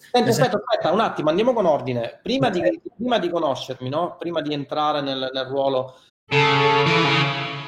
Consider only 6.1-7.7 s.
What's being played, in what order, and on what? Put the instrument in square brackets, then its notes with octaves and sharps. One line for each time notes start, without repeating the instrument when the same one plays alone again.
[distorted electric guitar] C#3 [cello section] A4
[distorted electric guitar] E3
C#3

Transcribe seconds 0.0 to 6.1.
Senti, aspetta, aspetta, un attimo, andiamo con ordine. Prima, di, prima di, conoscermi, no? prima di entrare nel, nel ruolo,